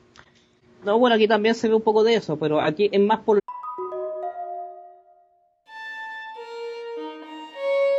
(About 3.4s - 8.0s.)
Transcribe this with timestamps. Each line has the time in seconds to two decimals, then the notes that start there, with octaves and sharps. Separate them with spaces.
3.48 B5
3.63 D#6
3.78 F#4
3.92 D#5
4.23 F5
5.69 A5
6.37 A#4
6.97 D#4
7.25 A#5
7.57 C#5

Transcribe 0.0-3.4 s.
No, bueno, aquí también se ve un poco de eso, pero aquí es más por